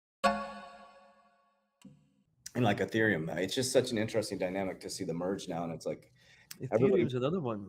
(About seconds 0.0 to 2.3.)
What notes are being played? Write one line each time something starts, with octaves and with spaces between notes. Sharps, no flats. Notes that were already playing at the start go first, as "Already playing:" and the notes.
C#5 F5 F#5 G#5 A5